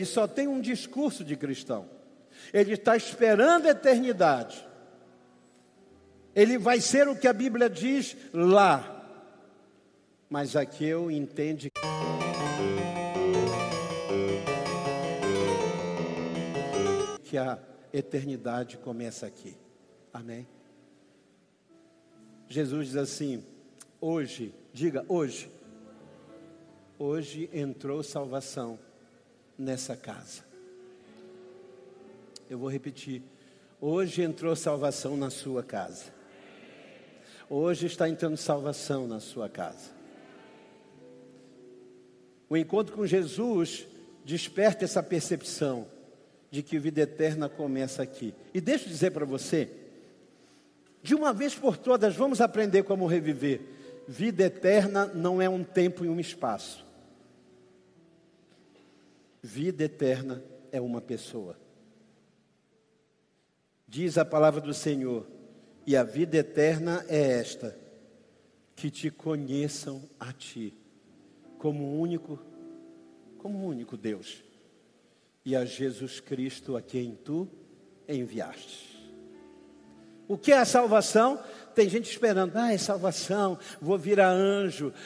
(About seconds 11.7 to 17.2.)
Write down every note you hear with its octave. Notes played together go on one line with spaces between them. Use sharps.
D5
D#3 C#5
E2
F3 D5
C#5
D3
C5
G2
F3
F3
F#2
A#2 A4
C#5
F3
D5
E3 C#5
E3
G2
E3
C#3 D5
F3 C#5
C#3
E3
G2 C5
B4
E3
A#4
F2 A4
F2
E2
E2
E3
C#3
G2 G#4
G4
G#4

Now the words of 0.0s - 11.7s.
só tem um discurso de cristão. Ele está esperando a eternidade. Ele vai ser o que a Bíblia diz lá. Mas aqui eu entende